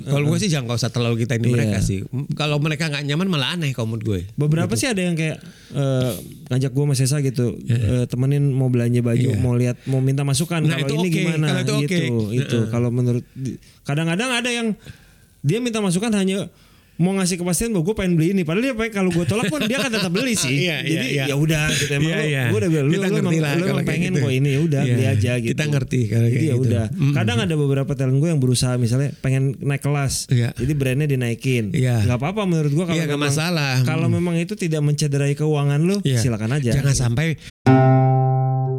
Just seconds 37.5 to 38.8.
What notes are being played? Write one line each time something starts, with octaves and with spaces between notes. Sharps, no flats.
C3